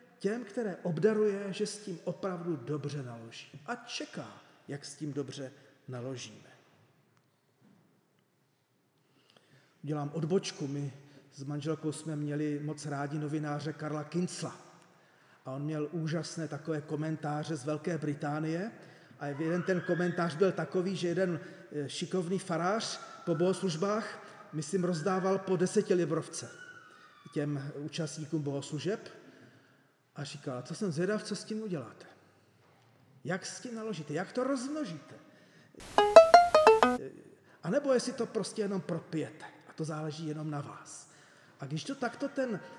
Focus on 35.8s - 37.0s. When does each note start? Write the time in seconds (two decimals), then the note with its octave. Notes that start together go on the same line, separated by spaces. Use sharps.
35.98 G#4
36.16 E5
36.34 F5
36.55 D#5
36.67 A4
36.83 B3